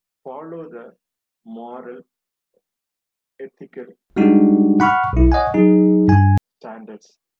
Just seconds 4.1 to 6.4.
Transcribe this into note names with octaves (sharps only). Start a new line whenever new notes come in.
G3 G#3 D4 D#4 F#4 G4
F#5 B5 C#6 F6
B1 E4
C#5 D#5 F#5 G#5
F#3 D#4 G#4
G2 G#5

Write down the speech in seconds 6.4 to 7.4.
standards.